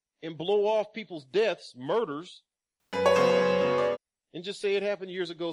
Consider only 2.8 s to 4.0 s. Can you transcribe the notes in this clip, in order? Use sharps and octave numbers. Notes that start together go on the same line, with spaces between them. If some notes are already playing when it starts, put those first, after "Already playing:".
F#2 B4
C#5
C#3 F#3 B3 C5
F#2
C#3 F#3 B3
D5